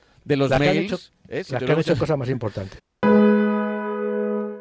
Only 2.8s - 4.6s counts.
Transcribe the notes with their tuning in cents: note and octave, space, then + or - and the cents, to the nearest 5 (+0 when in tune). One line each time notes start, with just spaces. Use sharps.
G#3 +30 G#4 +0 B4 +0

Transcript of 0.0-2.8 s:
de los mails. ¿eh? las que han hecho cosas más importantes.